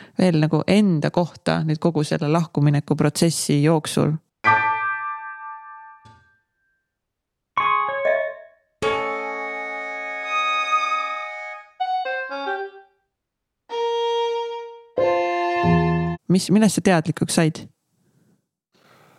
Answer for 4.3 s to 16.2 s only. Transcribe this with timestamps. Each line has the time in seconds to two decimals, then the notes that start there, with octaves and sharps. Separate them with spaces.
4.44 A5 D6 G6 B6 D7
7.57 G#4 C6 C#6
7.89 C#5
8.05 D#5 E5
8.82 C#4 A4 D#5 F#5 G#5
10.25 D#6
11.80 F#5
12.05 C5
12.30 C#4
12.46 G4
13.70 A#4
14.98 F4 C5 A5
15.63 E2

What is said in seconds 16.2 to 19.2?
mis, millest sa teadlikuks said?